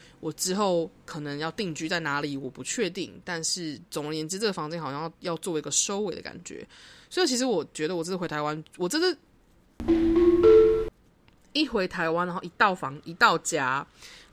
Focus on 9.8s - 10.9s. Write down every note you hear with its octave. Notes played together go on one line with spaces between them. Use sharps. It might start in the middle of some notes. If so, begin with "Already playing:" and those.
Already playing: G3 A#3 D4
E4
F4
A4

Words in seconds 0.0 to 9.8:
我之后可能要定居在哪里，我不确定。但是总而言之，这个房间好像要要做一个收尾的感觉。所以其实我觉得，我这次回台湾，我这次